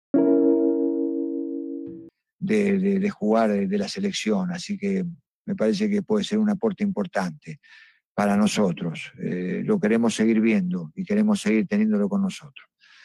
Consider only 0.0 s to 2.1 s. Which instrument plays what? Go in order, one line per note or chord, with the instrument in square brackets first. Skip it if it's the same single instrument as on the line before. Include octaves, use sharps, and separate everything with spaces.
[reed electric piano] C#4 E4 A#4